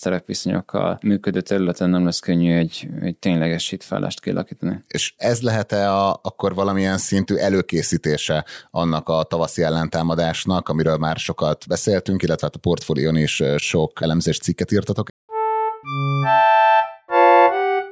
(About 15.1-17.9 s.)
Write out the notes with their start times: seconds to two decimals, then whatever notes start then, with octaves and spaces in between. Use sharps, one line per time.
15.31 A4
15.86 C#3 D6
16.24 E5 G5 A5
17.11 F4 B4 C#5 F5 A5
17.49 G4 F#5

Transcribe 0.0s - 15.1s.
terepviszonyokkal működő területen nem lesz könnyű egy, egy tényleges hitfállást kialakítani. És ez lehet-e a, akkor valamilyen szintű előkészítése annak a tavaszi ellentámadásnak, amiről már sokat beszéltünk, illetve hát a portfólión is sok elemzés cikket írtatok